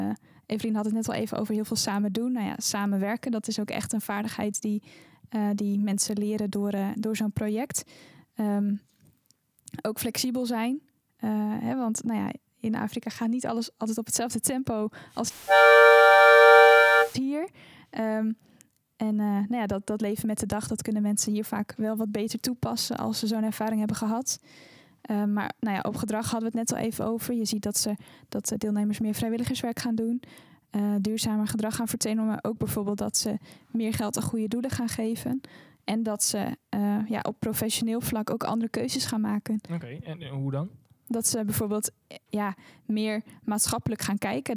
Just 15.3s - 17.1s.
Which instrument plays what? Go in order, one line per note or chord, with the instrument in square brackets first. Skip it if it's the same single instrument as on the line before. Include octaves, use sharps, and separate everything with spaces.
[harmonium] A#4 D5 G5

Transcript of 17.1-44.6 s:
hier. Um, en nou ja, dat, dat leven met de dag, dat kunnen mensen hier vaak wel wat beter toepassen als ze zo'n ervaring hebben gehad. Um, maar nou ja, op gedrag hadden we het net al even over. Je ziet dat, ze, dat deelnemers meer vrijwilligerswerk gaan doen uh, duurzamer gedrag gaan vertonen, maar ook bijvoorbeeld dat ze meer geld aan goede doelen gaan geven. En dat ze uh, ja, op professioneel vlak ook andere keuzes gaan maken. Oké, en, hoe dan? Dat ze bijvoorbeeld ja, meer maatschappelijk gaan kijken.